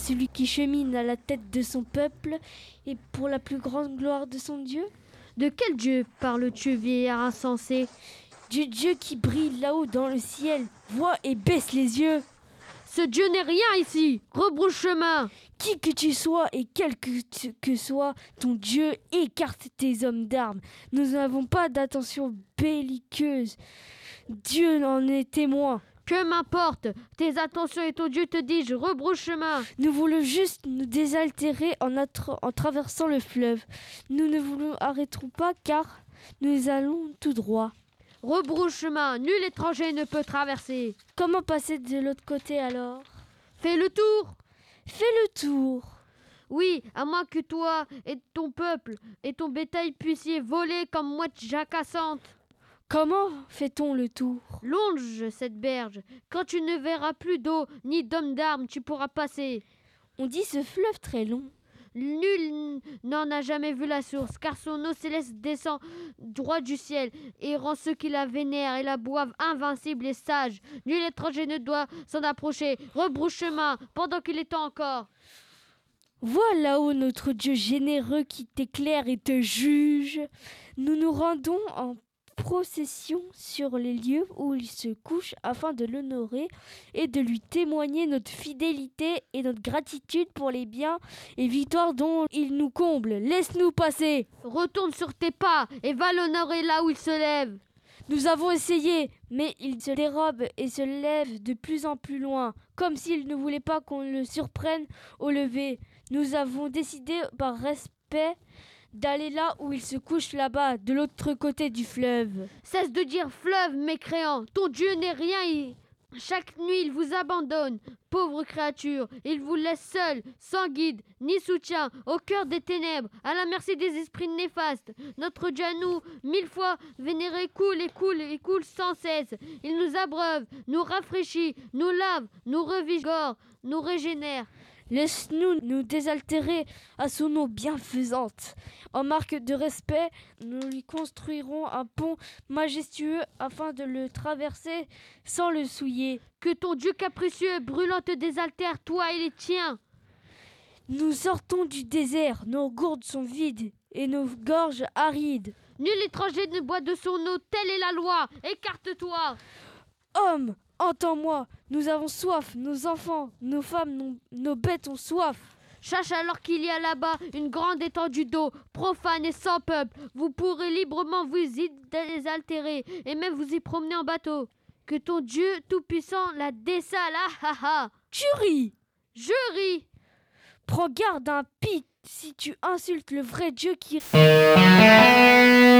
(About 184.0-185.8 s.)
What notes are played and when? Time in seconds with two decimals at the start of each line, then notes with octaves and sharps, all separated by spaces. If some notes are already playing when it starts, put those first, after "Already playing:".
184.15 D#3
184.56 F#3
184.78 A3
184.98 B3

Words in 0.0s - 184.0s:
celui qui chemine à la tête de son peuple et pour la plus grande gloire de son Dieu? De quel Dieu parles-tu, vieillard insensé? Du Dieu qui brille là-haut dans le ciel, voit et baisse les yeux. Ce Dieu n'est rien ici. Rebrouche chemin. Qui que tu sois et quel que, que soit ton Dieu, écarte tes hommes d'armes. Nous n'avons pas d'attention belliqueuse. Dieu en est témoin. Que m'importe Tes attentions et ton Dieu te dis-je, rebrouche chemin. Nous voulons juste nous désaltérer en, en traversant le fleuve. Nous ne vous arrêterons pas car nous allons tout droit. Rebrouche chemin, nul étranger ne peut traverser. Comment passer de l'autre côté alors? Fais le tour Fais le tour Oui, à moins que toi et ton peuple et ton bétail puissiez voler comme mouette jacassante. Comment fait-on le tour? Longe cette berge. Quand tu ne verras plus d'eau ni d'hommes d'armes, tu pourras passer. On dit ce fleuve très long. Nul n'en a jamais vu la source, car son eau céleste descend droit du ciel et rend ceux qui la vénèrent et la boivent invincible et sage. Nul étranger ne doit s'en approcher. Rebrouche chemin pendant qu'il est temps encore. Vois là-haut notre Dieu généreux qui t'éclaire et te juge. Nous nous rendons en procession sur les lieux où il se couche afin de l'honorer et de lui témoigner notre fidélité et notre gratitude pour les biens et victoires dont il nous comble. Laisse-nous passer. Retourne sur tes pas et va l'honorer là où il se lève. Nous avons essayé, mais il se dérobe et se lève de plus en plus loin, comme s'il ne voulait pas qu'on le surprenne au lever. Nous avons décidé par respect d'aller là où il se couche là-bas, de l'autre côté du fleuve. Cesse de dire fleuve, mécréant. Ton Dieu n'est rien. Chaque nuit, il vous abandonne, pauvre créature. Il vous laisse seul, sans guide, ni soutien, au cœur des ténèbres, à la merci des esprits néfastes. Notre Dieu à nous, mille fois vénéré, coule et coule et coule sans cesse. Il nous abreuve, nous rafraîchit, nous lave, nous revigore, nous régénère. Laisse-nous nous désaltérer à son eau bienfaisante. En marque de respect, nous lui construirons un pont majestueux afin de le traverser sans le souiller. Que ton Dieu capricieux, brûlant te désaltère, toi et les tiens. Nous sortons du désert, nos gourdes sont vides et nos gorges arides. Nul étranger ne boit de son eau, telle est la loi. Écarte-toi. Homme, Entends-moi, nous avons soif, nos enfants, nos femmes, nos, bêtes ont soif. Cherche alors qu'il y a là-bas une grande étendue d'eau, profane et sans peuple. Vous pourrez librement vous y désaltérer et même vous y promener en bateau. Que ton Dieu Tout-Puissant la dessale, ah ah ah Tu ris Je ris Prends garde un si tu insultes le vrai Dieu qui